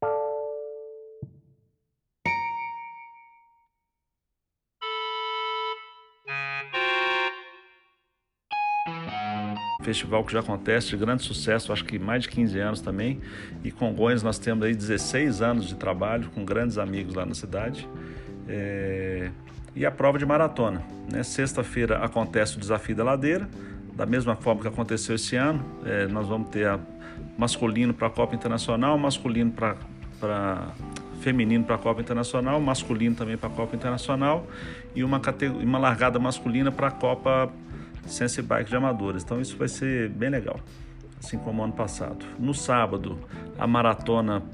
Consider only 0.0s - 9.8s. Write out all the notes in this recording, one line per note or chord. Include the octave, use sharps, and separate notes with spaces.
A4 D5 F5
A#5 C#7 D7
A4 B5
C#3 G#5
F4 F#4 C5 G5 A#5 C#6
G#5
E3
G#2 F#5
A#5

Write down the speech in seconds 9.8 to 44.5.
festival que já acontece de grande sucesso, acho que mais de 15 anos também. E Congonhas nós temos aí 16 anos de trabalho com grandes amigos lá na cidade. É, e a prova de maratona. Né? Sexta-feira acontece o desafio da ladeira da mesma forma que aconteceu esse ano. É, nós vamos ter masculino para a Copa Internacional, masculino para feminino para a Copa Internacional, masculino também para a Copa Internacional e uma, uma largada masculina para a Copa Sense Bike de Amadores. Então isso vai ser bem legal, assim como ano passado. No sábado, a maratona